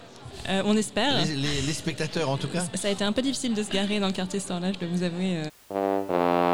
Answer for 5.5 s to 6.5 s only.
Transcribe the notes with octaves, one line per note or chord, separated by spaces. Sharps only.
G2
F2